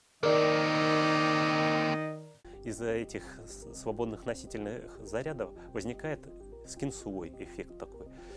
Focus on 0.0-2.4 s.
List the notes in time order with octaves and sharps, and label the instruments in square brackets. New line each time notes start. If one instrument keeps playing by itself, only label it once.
[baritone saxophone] D#3 [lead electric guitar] A#3 C4 [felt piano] A#4 D5 [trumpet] D#5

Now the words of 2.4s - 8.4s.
из-за этих свободных носительных зарядов возникает скинсовой эффект такой.